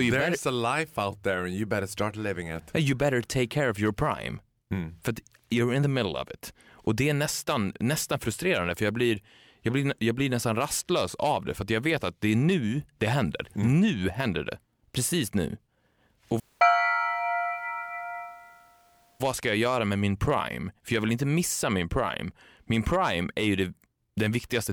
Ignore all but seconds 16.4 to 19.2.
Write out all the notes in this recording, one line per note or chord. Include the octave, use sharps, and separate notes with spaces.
F5 A#5 E6 F6 B6 D7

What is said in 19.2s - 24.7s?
vad ska jag göra med min prime? För jag vill inte missa min prime. Min prime är ju det, den viktigaste